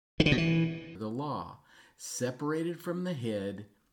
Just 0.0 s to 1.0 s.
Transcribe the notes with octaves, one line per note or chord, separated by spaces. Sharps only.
D#3
D3
B2
E3